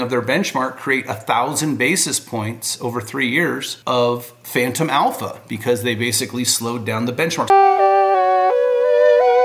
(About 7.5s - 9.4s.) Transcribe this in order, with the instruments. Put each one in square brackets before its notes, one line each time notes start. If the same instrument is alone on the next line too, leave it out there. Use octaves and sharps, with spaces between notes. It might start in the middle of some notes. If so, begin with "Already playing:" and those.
Already playing: [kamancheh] G4
[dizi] F#5
[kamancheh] G4 [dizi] D5
[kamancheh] F#4 [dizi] C#5
[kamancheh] B4
[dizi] D5
F#5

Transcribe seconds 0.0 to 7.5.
of their benchmark create a thousand basis points over three years of phantom alpha because they basically slowed down the benchmark.